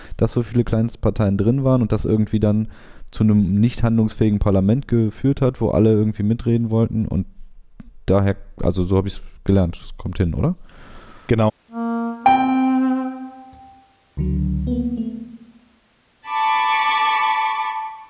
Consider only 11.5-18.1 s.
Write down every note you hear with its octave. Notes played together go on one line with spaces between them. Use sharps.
A#3
C4 G5
C#2 D3 F#3
A#3 B3
A3
A5 B5 C#6 D6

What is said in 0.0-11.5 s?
dass so viele Kleinstparteien drin waren und das irgendwie dann zu einem nicht handlungsfähigen Parlament geführt hat, wo alle irgendwie mitreden wollten und daher, also so habe ich es gelernt, es kommt hin, oder? Genau.